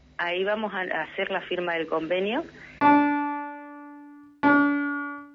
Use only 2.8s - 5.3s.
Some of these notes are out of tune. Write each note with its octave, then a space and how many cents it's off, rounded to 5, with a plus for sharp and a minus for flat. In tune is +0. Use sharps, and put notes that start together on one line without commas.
D4 -20
D4 -40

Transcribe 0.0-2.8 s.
Ahí vamos a hacer la firma del convenio